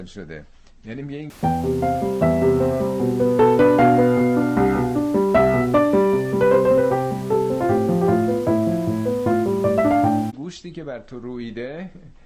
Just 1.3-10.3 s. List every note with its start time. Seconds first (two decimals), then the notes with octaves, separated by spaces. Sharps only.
1.43 E2 G5
1.63 C3
1.82 C4 F5
2.02 G3
2.21 E2 E5
2.42 C3
2.60 C4
2.80 G3
3.00 B2
3.20 B3
3.39 B2 A4
3.59 D4 B4
3.79 B2 F5
3.98 B3
4.17 B2
4.36 D4
4.57 C2
4.75 B2
4.95 D4
5.14 G3
5.34 C2 E5
5.54 B2
5.74 D4 D5
5.93 G3
6.13 C3
6.33 G3
6.41 B4
6.51 C3 C5
6.65 C5
6.71 C4
6.77 B4
6.91 C3 G4
7.11 G3
7.30 C3 A4
7.50 C4
7.60 F4
7.69 A2 G4
7.89 F3
8.01 G4
8.08 A2 F4
8.28 B3
8.47 A2 E4
8.67 F3
8.87 A2
9.05 B3
9.26 A2 F4
9.46 G3
9.64 A2 D5
9.78 E5
9.85 D4
9.91 F5
10.03 A2 G5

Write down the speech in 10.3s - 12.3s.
گوشتی که بر تو رویده